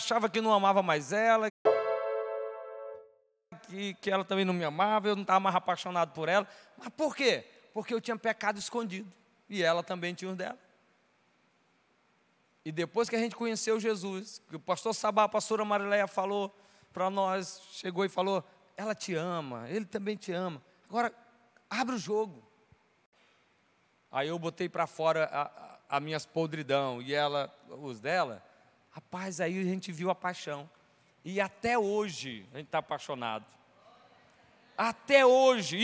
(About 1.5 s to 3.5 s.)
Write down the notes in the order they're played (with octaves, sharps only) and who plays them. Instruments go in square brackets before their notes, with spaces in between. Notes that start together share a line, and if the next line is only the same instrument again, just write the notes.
[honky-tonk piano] A4 C5 C#5 E5